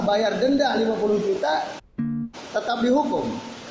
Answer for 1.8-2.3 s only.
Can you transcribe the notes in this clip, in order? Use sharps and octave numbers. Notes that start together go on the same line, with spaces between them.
D3 A#3